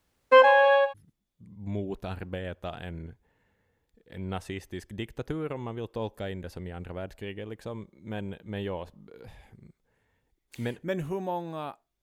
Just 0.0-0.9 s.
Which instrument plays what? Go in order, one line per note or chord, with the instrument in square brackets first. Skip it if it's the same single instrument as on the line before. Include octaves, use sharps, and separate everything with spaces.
[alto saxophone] C5 [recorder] C6
[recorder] C#5 [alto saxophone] G#5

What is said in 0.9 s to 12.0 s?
motarbeta en, en nazistisk diktatur, om man vill tolka in det som i andra världskriget, liksom. Men, men ja, men Men hur många